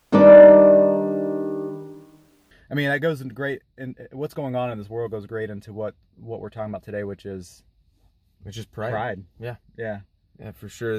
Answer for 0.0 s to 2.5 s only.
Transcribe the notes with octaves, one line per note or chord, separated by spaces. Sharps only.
D#3 G3 D4 D#4 B4 D5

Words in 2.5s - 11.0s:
I mean, that goes into great. And what's going on in this world goes great into what what we're talking about today, which is Which is pride. pride. Yeah. Yeah. Yeah, for sure.